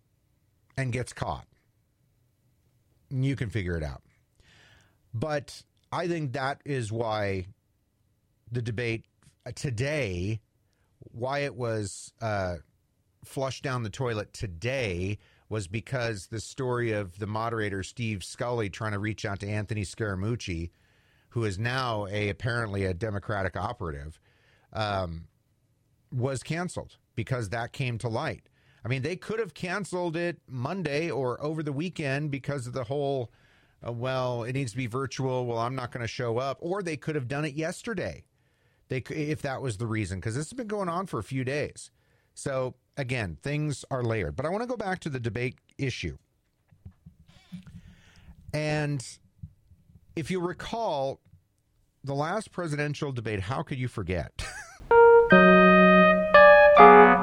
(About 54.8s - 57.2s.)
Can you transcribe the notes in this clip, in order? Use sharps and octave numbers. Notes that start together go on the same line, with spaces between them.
A#4
F#3 D#5 G6
D5 G#5
F#3 B3 G#4 F5 D6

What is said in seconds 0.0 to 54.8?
and gets caught. You can figure it out. But I think that is why the debate today, why it was uh, flushed down the toilet today, was because the story of the moderator Steve Scully trying to reach out to Anthony Scaramucci, who is now a apparently a Democratic operative, um, was canceled because that came to light. I mean, they could have canceled it Monday or over the weekend because of the whole, uh, well, it needs to be virtual. Well, I'm not going to show up. Or they could have done it yesterday. They, if that was the reason, because this has been going on for a few days. So again, things are layered. But I want to go back to the debate issue. And if you recall, the last presidential debate, how could you forget?